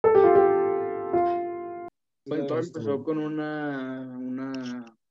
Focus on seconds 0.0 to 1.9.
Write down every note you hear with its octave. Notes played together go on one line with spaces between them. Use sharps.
A4
G4
F4
G4
F4